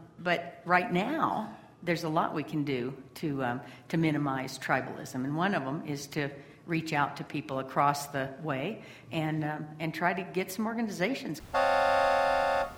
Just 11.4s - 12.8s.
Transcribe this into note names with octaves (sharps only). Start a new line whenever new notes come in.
C4 C#5 D#5 F5 F#5 A5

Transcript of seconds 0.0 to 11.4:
but right now, there's a lot we can do to, um, to minimize tribalism. And one of them is to reach out to people across the way and, um, and try to get some organizations